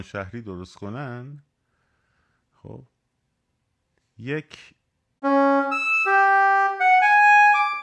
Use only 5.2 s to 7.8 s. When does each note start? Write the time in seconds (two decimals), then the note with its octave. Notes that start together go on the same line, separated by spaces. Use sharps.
5.24 C#4
5.72 E6
6.06 G4
6.80 F#5
7.02 G#5
7.54 D6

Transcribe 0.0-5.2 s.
شهری درست کنن خب یک